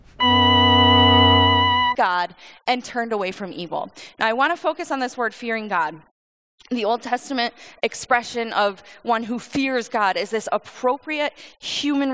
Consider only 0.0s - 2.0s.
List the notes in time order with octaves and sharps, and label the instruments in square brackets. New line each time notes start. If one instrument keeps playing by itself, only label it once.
[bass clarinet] F#2 [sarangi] B3 [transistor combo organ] B5 [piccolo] F#7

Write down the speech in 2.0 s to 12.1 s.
God and turned away from evil. Now, I want to focus on this word fearing God the Old Testament expression of one who fears God is this appropriate human